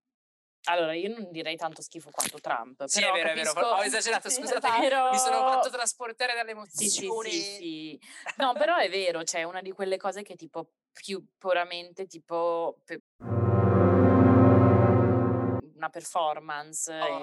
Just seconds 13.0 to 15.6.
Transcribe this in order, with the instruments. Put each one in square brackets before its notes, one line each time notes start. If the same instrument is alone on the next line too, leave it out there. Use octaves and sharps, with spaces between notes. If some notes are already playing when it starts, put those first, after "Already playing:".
[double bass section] G2 A#2 F#3 C4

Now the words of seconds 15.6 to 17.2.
una performance oh.